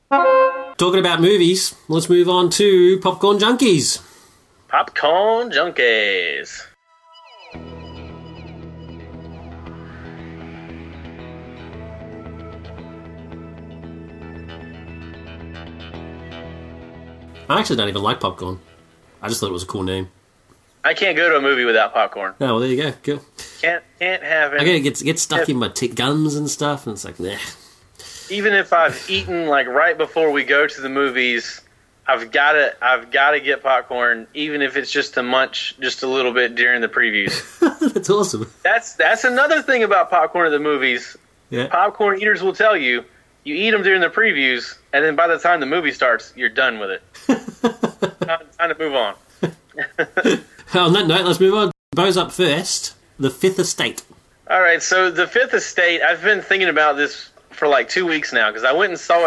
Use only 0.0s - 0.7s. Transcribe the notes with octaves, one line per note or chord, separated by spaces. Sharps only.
C#4
F4
C5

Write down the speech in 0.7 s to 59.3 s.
Talking about movies, let's move on to Popcorn Junkies. Popcorn junkies. I actually don't even like popcorn. I just thought it was a cool name. I can't go to a movie without popcorn. Oh, well, there you go. Cool. Can't can't have I it. get it gets gets stuck in my t- gums and stuff, and it's like, nah. Even if I've eaten like right before we go to the movies, I've got to I've got to get popcorn, even if it's just to munch just a little bit during the previews. That's awesome. that's that's another thing about popcorn at the movies. Yeah. popcorn eaters will tell you you eat them during the previews, and then by the time the movie starts, you're done with it. time, time to move on. On that note, let's move on. Bo's up first. The Fifth Estate. All right, so the Fifth Estate. I've been thinking about this for like two weeks now because I went and saw